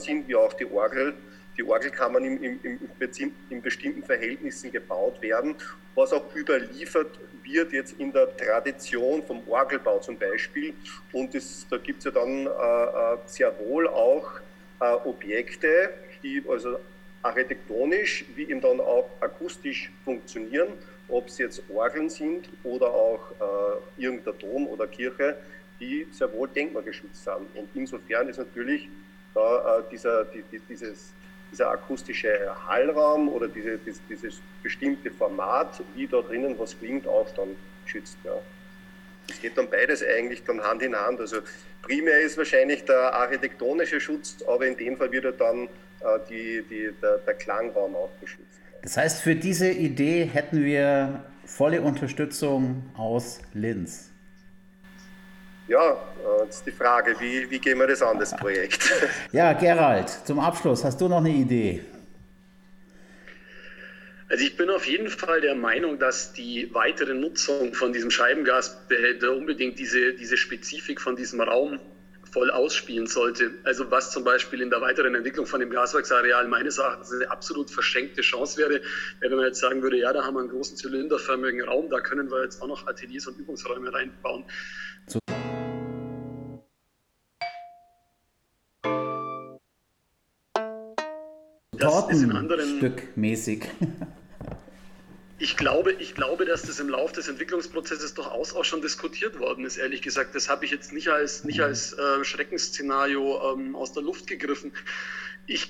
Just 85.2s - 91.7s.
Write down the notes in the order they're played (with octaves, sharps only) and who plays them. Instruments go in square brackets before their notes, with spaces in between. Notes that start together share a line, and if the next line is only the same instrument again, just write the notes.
[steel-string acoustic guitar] D#2 B2 C#4 G#4 A4 E5
[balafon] F5
[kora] C3 A3 [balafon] D#4 C5 [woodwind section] D6
[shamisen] A3
D#4